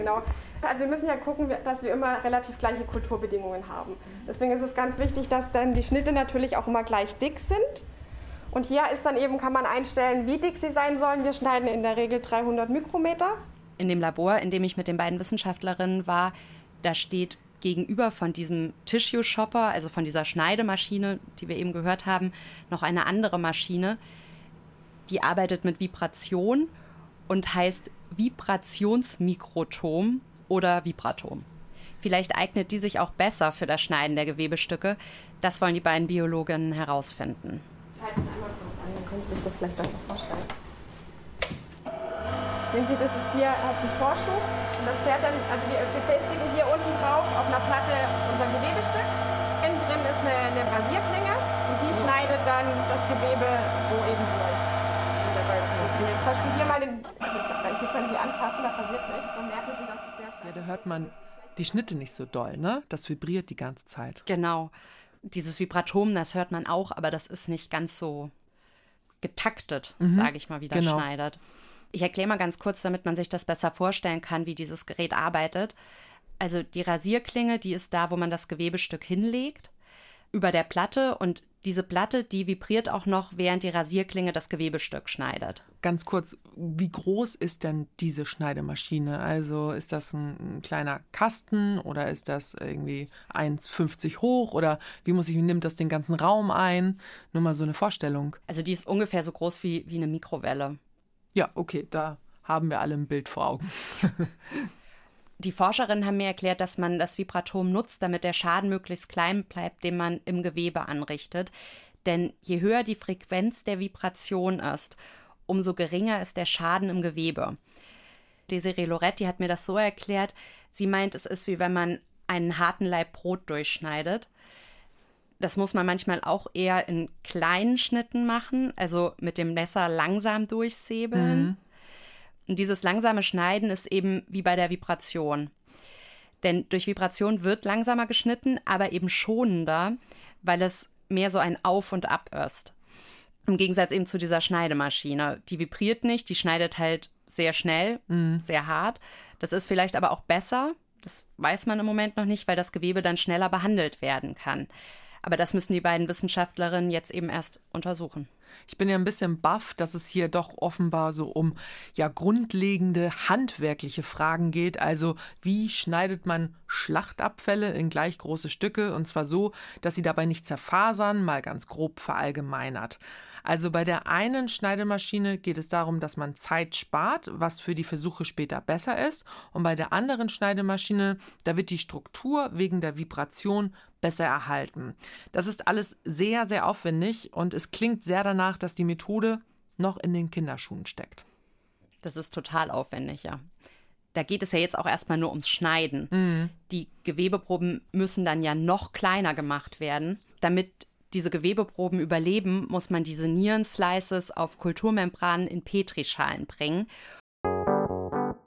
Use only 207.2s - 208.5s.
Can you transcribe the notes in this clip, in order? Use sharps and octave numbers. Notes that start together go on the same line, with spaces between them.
F#2 G#4
D3 G3 B3
F#2
D3 G3 B3